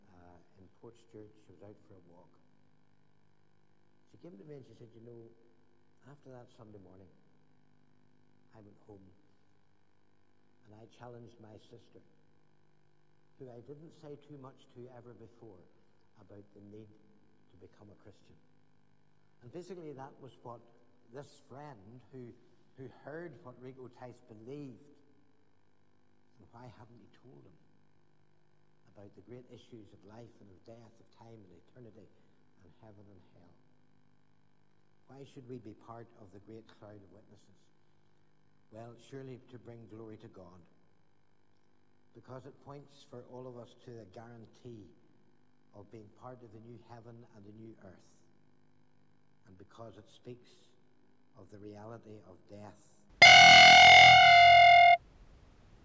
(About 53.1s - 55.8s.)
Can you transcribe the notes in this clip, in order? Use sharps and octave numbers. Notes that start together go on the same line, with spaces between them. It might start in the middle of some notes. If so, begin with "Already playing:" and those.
F5 F#5